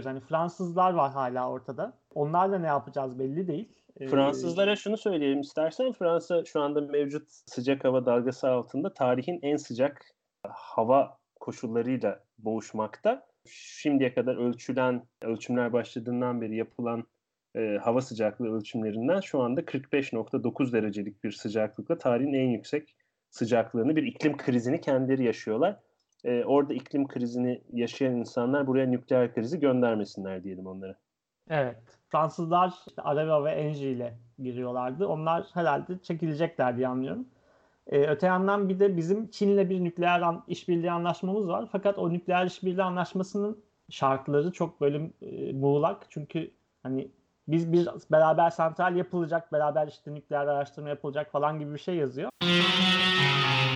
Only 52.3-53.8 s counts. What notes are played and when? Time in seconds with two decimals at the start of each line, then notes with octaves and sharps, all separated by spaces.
52.42 F3
52.61 F#3
52.80 F#3
52.99 F#3
53.18 C#3
53.43 C3